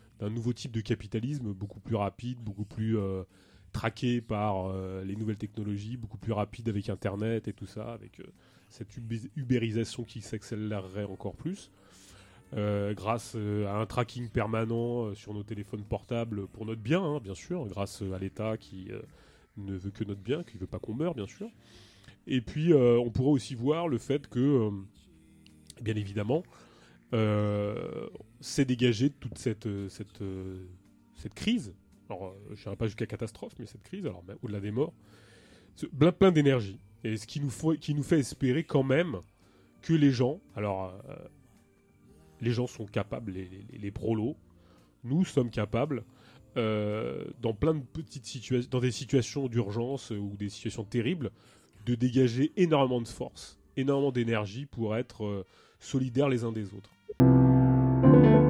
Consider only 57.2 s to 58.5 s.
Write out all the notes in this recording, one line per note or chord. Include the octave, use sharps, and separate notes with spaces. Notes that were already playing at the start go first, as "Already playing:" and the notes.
Already playing: C2 C3 F3 B3
D2 D3 F3 C4
B3
A3
B3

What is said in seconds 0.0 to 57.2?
d'un nouveau type de capitalisme, beaucoup plus rapide, beaucoup plus euh, traqué par euh, les nouvelles technologies, beaucoup plus rapide avec Internet et tout ça, avec euh, cette ubé- ubérisation qui s'accélérerait encore plus. Euh, grâce à un tracking permanent sur nos téléphones portables pour notre bien, hein, bien sûr, grâce à l'État qui ne veut que notre bien, qui veut pas qu'on meure, bien sûr. Et puis, euh, on pourrait aussi voir le fait que, euh, bien évidemment, euh, s'est dégagé de toute cette, euh, cette, euh, cette crise. Alors, euh, je n'irai pas jusqu'à catastrophe, mais cette crise, alors au-delà des morts, plein, plein d'énergie. Et ce qui nous, faut, qui nous fait espérer quand même que les gens, alors, euh, les gens sont capables, les, les, prolos, nous sommes capables, euh, dans plein de petites situations, dans des situations d'urgence euh, ou des situations terribles, de dégager énormément de force, énormément d'énergie pour être euh, solidaires les uns des autres.